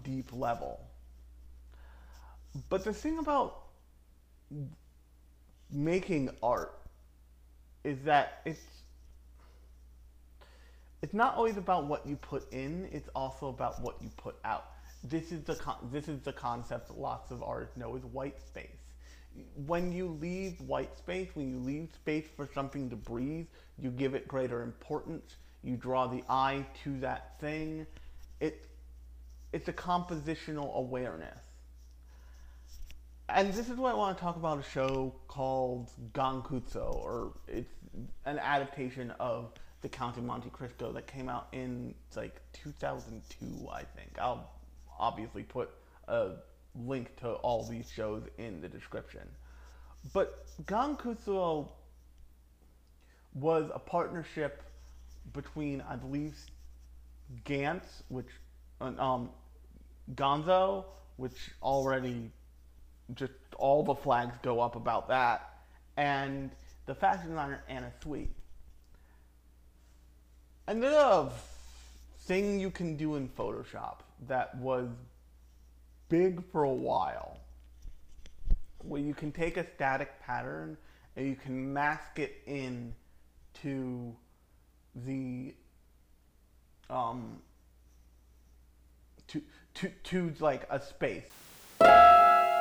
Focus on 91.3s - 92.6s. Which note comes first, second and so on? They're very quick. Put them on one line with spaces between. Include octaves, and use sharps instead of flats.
E5 F5 G#5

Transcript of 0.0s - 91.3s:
deep level. But the thing about making art is that it's it's not always about what you put in, it's also about what you put out. This is the con- this is the concept lots of artists know is white space when you leave white space, when you leave space for something to breathe, you give it greater importance. You draw the eye to that thing. It, it's a compositional awareness. And this is why I want to talk about a show called Gankutsuou, or it's an adaptation of The Count of Monte Cristo that came out in like 2002, I think. I'll obviously put a link to all these shows in the description. But Gankutsuou was a partnership between, I believe, Gantz, which, um, Gonzo, which already just all the flags go up about that, and the fashion designer Anna Sui. Another thing you can do in Photoshop that was big for a while where you can take a static pattern and you can mask it in to the um to to to like a space.